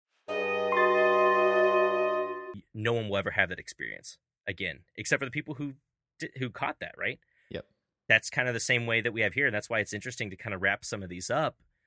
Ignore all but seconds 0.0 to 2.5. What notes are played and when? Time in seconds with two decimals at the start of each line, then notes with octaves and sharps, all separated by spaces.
0.28 G2 G#4 D#5
0.72 F#4 C6 A6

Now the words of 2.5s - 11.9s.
no one will ever have that experience again, except for the people who who caught that right. Yep, that's kind of the same way that we have here, and that's why it's interesting to kind of wrap some of these up